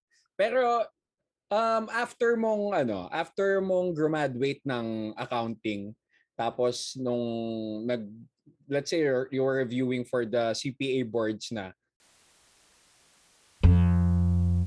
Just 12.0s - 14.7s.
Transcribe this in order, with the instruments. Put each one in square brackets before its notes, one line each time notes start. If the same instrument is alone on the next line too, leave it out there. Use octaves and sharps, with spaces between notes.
[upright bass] F2